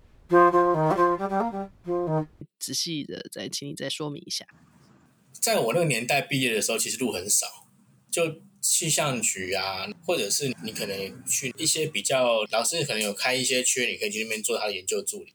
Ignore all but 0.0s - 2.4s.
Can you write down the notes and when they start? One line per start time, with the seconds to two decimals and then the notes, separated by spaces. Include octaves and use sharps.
0.30 F3
0.52 F3
0.74 D#3
0.91 G3
0.96 F3
1.18 G3
1.29 G3
1.40 A#3
1.51 G3
1.85 F3
2.07 D#3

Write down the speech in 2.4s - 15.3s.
仔细的再请你再说明一下。在我那个年代毕业的时候，其实路很少，就气象局啊，或者是你可能去一些比较老师可能有开一些缺，你可以去那边做他的研究助理。